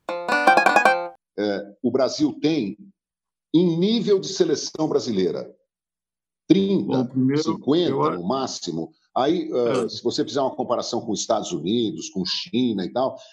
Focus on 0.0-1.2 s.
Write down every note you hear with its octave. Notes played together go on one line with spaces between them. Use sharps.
F3
B3 D4
F3 G5
G#5
B3 D4 G5
G#5
F3 G5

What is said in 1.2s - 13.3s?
é, o Brasil tem em nível de seleção brasileira. 30, Bom, primeiro, 50 eu... no máximo. Aí, uh, se você fizer uma comparação com os Estados Unidos, com China e tal,